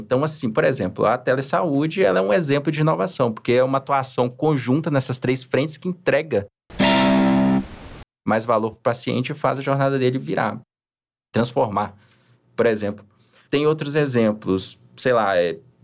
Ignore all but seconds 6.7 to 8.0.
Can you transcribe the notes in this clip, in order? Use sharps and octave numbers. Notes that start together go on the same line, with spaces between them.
G3 C4 E4 D5 E5 A#5